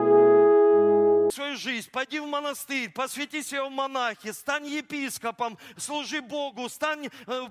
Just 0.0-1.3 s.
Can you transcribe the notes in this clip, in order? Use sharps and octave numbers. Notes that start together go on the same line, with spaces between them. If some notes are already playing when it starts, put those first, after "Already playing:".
Already playing: B2 A3 E4 G#4
G#2 G#3